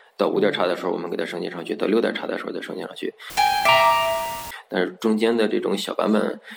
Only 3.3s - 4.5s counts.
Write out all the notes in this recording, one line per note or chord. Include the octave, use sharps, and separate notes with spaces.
G5 G#5
E5 A#5 D6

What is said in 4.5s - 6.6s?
但是中间的这种小版本